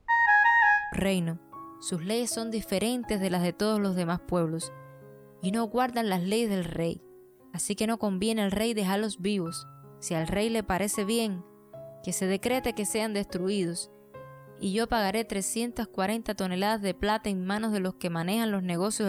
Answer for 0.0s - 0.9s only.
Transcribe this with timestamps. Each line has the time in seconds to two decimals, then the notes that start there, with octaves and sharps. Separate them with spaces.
0.09 A#5
0.27 G#5
0.45 A#5
0.63 G#5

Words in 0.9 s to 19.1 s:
reino. Sus leyes son diferentes de las de todos los demás pueblos, y no guardan las leyes del rey. Así que no conviene al rey dejarlos vivos. Si al rey le parece bien, que se decrete que sean destruidos, y yo pagaré 340 toneladas de plata en manos de los que manejan los negocios